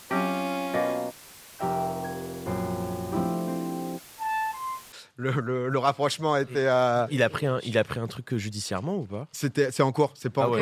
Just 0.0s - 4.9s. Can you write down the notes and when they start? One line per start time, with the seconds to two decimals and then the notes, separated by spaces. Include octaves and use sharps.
0.11 F#3 C4 C#4 F4 G4
0.74 B2 A#3
1.59 F1 G4 A#4 E5 G5 G6
2.04 G#6
2.46 A#1 F#2 G5 C7
3.12 F3 A3 C4 D4 E4 G4
3.48 C4
4.20 A5
4.53 C6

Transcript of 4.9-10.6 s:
le, le- le rapprochement était, euh, Il a pris un, il a pris un truc judiciairement ou pas? C'était, c'est en cours, c'est pas Ah ouais.